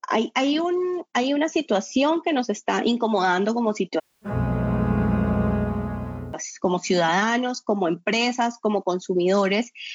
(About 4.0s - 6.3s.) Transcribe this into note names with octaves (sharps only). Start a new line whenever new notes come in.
B1 F2 G#3 A3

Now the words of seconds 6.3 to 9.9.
como ciudadanos, como empresas, como consumidores.